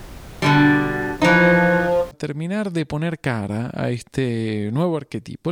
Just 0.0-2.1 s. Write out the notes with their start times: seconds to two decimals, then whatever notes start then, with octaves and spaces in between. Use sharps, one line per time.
0.42 B2 D3 G3
1.22 E3 F3 D#4